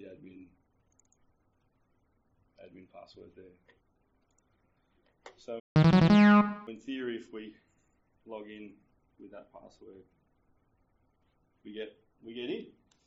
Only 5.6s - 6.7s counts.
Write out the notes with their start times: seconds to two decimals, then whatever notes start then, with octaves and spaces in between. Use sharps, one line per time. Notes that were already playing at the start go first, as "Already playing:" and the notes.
5.76 D#3
5.84 E3
5.93 F#3
6.01 E3
6.10 G#3